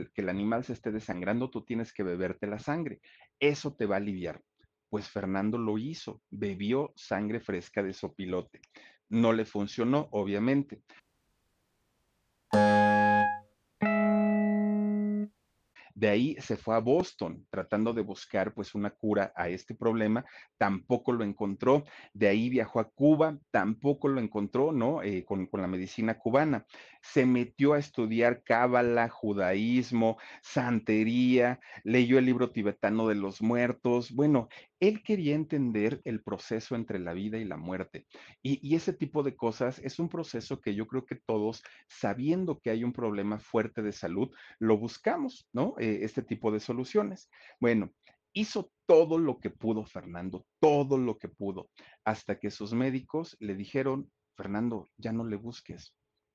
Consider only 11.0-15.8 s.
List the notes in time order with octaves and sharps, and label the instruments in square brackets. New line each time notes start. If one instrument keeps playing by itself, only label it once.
[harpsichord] G#2 [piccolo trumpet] G#5
[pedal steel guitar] G#3 E5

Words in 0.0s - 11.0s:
el animal se esté desangrando, tú tienes que beberte la sangre. Eso te va a aliviar. Pues Fernando lo hizo, bebió sangre fresca de sopilote. No le funcionó, obviamente.